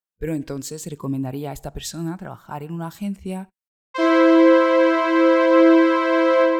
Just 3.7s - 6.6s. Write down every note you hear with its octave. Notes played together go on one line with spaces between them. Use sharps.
E4 C5